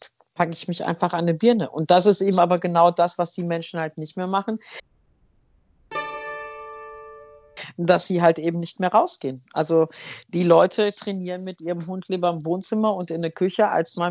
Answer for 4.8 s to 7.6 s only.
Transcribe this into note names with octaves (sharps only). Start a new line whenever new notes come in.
A4 D5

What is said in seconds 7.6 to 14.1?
dass sie halt eben nicht mehr rausgehen. Also die Leute trainieren mit ihrem Hund lieber im Wohnzimmer und in der Küche, als mal